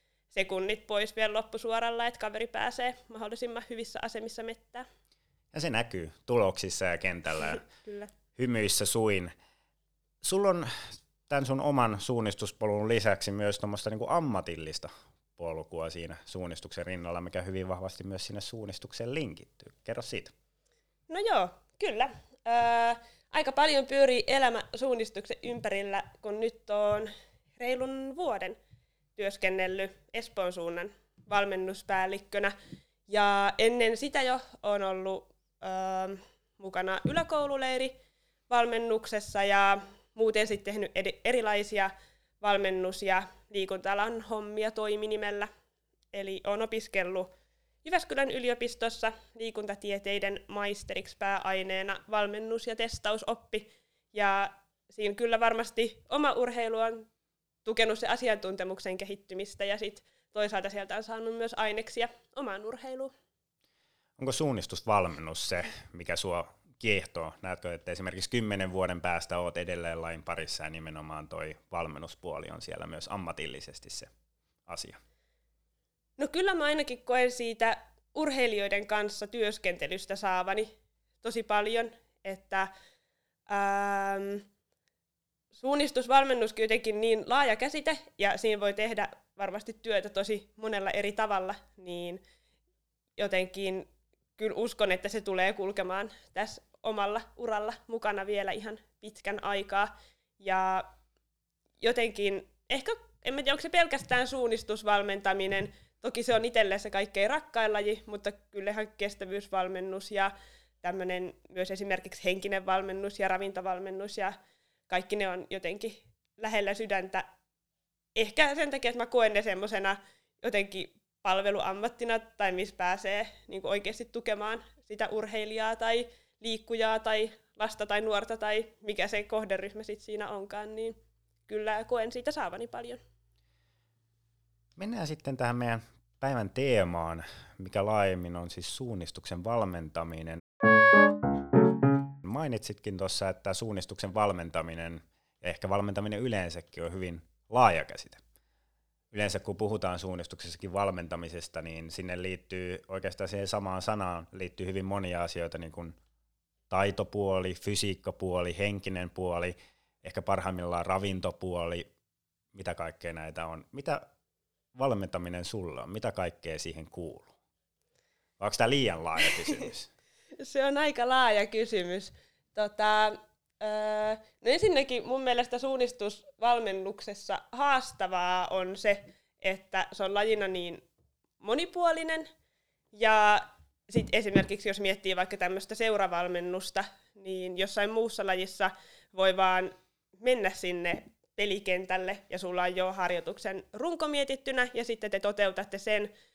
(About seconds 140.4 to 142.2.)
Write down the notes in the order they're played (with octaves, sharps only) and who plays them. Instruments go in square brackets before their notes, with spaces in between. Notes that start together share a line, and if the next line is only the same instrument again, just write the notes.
[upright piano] A2 [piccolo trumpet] C#5
[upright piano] G#3 D4
C#2
C#3 F#3 A3 C#4
C#3